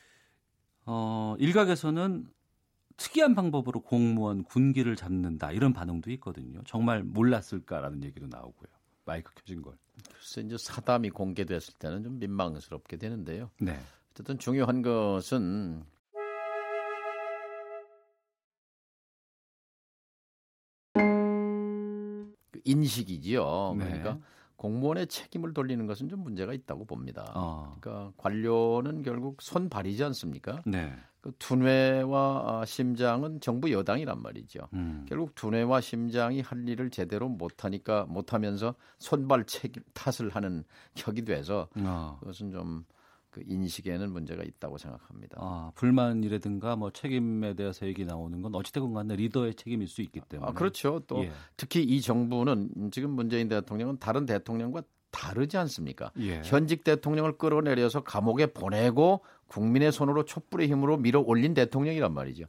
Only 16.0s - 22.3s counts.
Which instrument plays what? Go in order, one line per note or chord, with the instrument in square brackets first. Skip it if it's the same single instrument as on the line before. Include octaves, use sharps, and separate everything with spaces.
[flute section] G#4 E5
[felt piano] G#3 C7